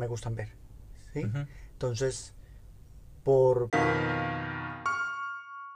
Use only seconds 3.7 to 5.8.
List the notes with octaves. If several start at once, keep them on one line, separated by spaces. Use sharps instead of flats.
F2 B2 D#3 A#4 F5 B6
C#6 F6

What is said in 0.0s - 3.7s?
me gustan ver. ¿sí? Entonces, por,